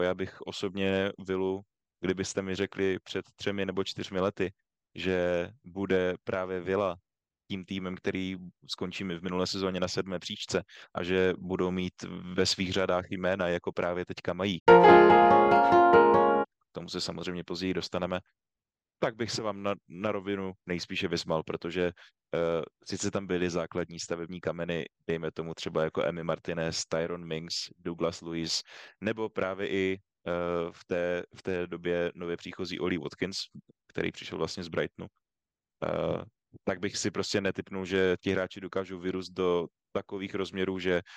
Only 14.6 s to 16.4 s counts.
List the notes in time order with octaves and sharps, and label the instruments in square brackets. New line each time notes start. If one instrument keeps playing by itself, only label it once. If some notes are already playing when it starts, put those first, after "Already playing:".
[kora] F3 [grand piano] A#4
[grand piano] G#4
[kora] G#3 [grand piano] F4
[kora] A#3 [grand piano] G#4
[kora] C#4
A#3
F4
[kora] G#3 [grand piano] A#4
[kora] C#4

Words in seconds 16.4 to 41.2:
K tomu se samozřejmě později dostaneme. Tak bych se vám na, na rovinu nejspíše vysmal, protože uh, sice tam byly základní stavební kameny, dejme tomu třeba jako Emmy Martinez, Tyron Mings, Douglas Lewis, nebo právě i v, té, v té době nově příchozí Oli Watkins, který přišel vlastně z Brightonu. Uh, tak bych si prostě netypnul, že ti hráči dokážou vyrůst do takových rozměrů, že